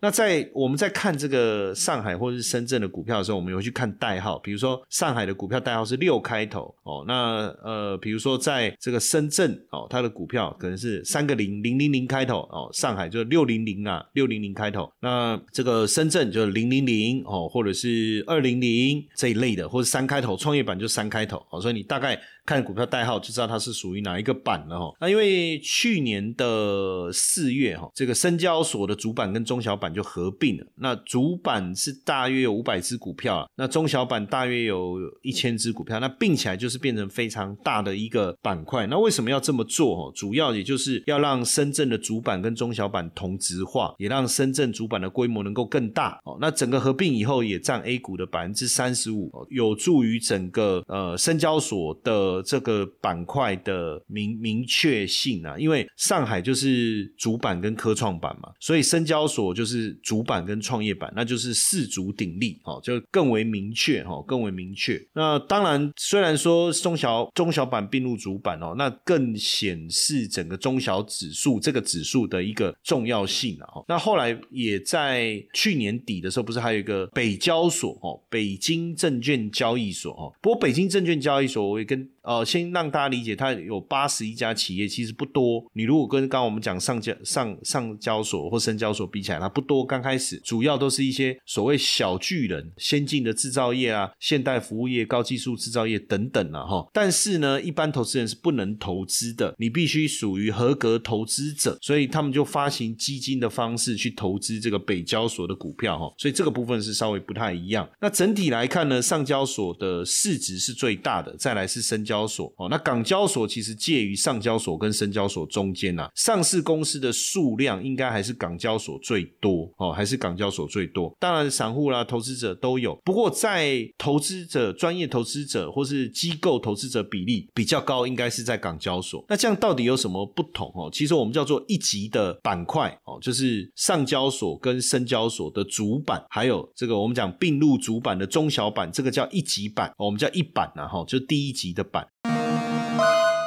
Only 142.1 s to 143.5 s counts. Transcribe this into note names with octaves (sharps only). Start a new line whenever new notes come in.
D#3 A#3
E5 C6 D#6 F#6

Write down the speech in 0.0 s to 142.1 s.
那在我们在看这个上海或者是深圳的股票的时候，我们有去看代号，比如说上海的股票代号是六开头哦，那呃，比如说在这个深圳哦，它的股票可能是三个零零零零开头哦，上海就是六零零啊，六零零开头。那这个深圳就是零零零。哦或者是二零零这一类的，或者三开头创业板就三开头哦，所以你大概看股票代号就知道它是属于哪一个板了哈。那因为去年的四月哈，这个深交所的主板跟中小板就合并了，那主板是大约有五百只股票，那中小板大约有一千只股票，那并起来就是变成非常大的一个板块。那为什么要这么做？哦，主要也就是要让深圳的主板跟中小板同质化，也让深圳主板的规模能够更大。哦，那整个合并以以后也占 A 股的百分之三十五，有助于整个呃深交所的这个板块的明明确性啊。因为上海就是主板跟科创板嘛，所以深交所就是主板跟创业板，那就是四足鼎立，哦，就更为明确，哈，更为明确。那当然，虽然说中小中小板并入主板哦，那更显示整个中小指数这个指数的一个重要性啊。那后来也在去年底的时候，不是还有一个北交所哦，北京证券交易所哦。不过北京证券交易所，我也跟呃，先让大家理解，它有八十一家企业，其实不多。你如果跟刚刚我们讲上交上上交所或深交所比起来，它不多。刚开始主要都是一些所谓小巨人、先进的制造业啊、现代服务业、高技术制造业等等啊，哈。但是呢，一般投资人是不能投资的，你必须属于合格投资者，所以他们就发行基金的方式去投资这个北交所的股票，哈。所以这个部分是稍微不太一样。那整体来看呢，上交所的市值是最大的，再来是深交。所哦，那港交所其实介于上交所跟深交所中间呐，上市公司的数量应该还是港交所最多哦，还是港交所最多。当然，散户啦、投资者都有，不过在投资者、专业投资者或是机构投资者比例比较高，应该是在港交所。那这样到底有什么不同哦？其实我们叫做一级的板块哦，就是上交所跟深交所的主板，还有这个我们讲并入主板的中小板，这个叫一级板，我们叫一板呐哈，就第一级的板。